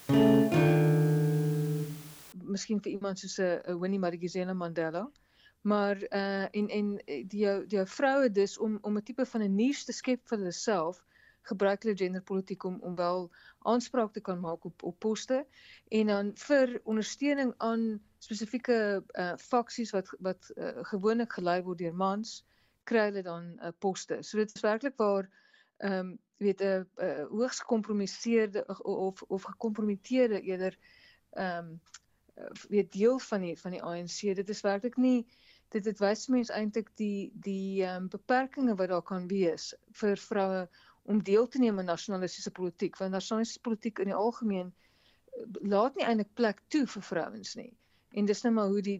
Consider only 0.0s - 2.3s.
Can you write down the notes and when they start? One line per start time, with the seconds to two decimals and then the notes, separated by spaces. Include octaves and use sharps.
0.09 C#3 A3
0.52 D3 D#3 F4